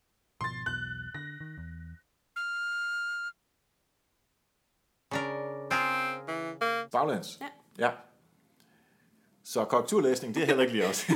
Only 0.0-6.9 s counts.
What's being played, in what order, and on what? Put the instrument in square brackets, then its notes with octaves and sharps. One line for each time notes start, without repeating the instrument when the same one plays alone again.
[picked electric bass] G#1 B2 F3 [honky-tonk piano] C6 A6
[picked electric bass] B1 E2 B2 [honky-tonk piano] F#6
[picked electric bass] D3 [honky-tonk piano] A#6
[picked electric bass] D#3
E2
[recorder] F6
[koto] C#3 D4 A#4
[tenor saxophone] C4 [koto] F4 G#4 A#4
[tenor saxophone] E3
A#3